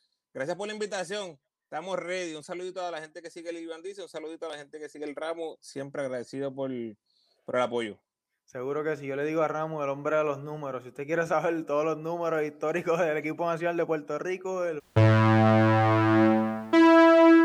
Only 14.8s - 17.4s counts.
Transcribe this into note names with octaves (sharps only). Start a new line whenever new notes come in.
A2
E4